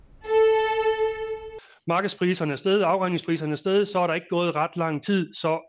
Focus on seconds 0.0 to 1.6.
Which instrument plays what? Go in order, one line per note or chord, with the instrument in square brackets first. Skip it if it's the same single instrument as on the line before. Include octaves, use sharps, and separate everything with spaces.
[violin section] A4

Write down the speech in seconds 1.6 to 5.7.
markedspriserne er steget, afregningspriserne er steget, så er der ikke gået ret lang tid, så